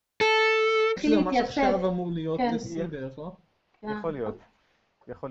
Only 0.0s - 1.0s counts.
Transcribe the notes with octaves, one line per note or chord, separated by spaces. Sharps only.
A4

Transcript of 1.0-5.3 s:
אני חושב שזה ממש עכשיו אמור להיות שיא בערך, לא? יכול להיות, יכול